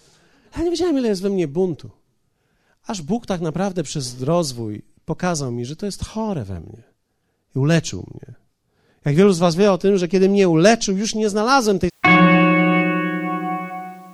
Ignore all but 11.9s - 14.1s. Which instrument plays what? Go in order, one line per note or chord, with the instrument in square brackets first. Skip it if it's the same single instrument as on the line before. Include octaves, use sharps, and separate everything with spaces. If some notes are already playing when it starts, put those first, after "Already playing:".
[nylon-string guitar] F3 F#3 D#4 [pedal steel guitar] F#4 C#5